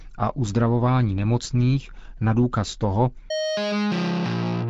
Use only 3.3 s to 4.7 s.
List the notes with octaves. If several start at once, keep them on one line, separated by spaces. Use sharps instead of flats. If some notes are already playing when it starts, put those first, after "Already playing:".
Already playing: D#5
G#3
F3
A#2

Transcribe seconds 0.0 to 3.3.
a uzdravování nemocných na důkaz toho,